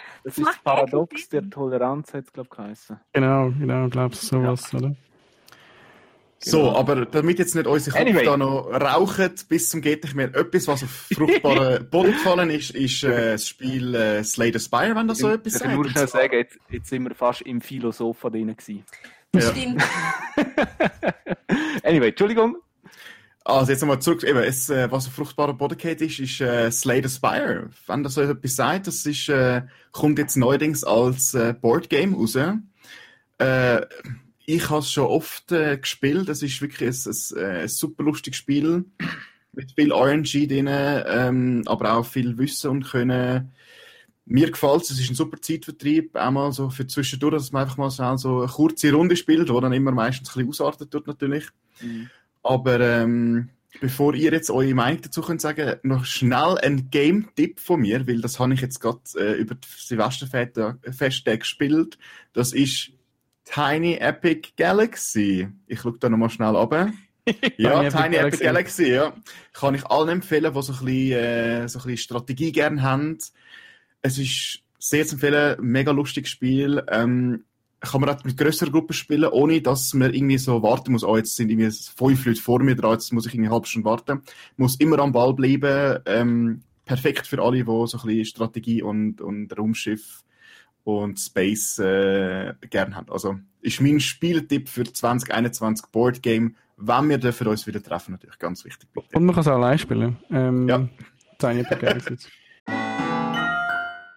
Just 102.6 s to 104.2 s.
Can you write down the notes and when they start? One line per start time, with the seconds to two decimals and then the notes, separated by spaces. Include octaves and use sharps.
102.68 A2 C#4 B4
102.98 D#2 C#3 E3
103.34 F5 D#6 A#6 F#7
103.69 F#6